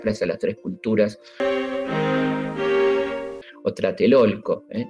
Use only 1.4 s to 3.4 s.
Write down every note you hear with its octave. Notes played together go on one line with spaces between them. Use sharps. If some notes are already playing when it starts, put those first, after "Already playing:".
Already playing: C4 G4 C#5
D#3 G#3 C4 D#4
A#3 C#4 G4 C#5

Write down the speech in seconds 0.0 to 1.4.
Plaza de las Tres Culturas